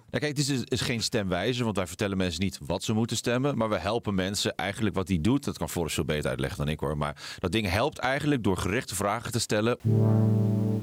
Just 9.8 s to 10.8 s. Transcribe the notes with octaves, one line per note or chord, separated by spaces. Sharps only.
A2 D3 G3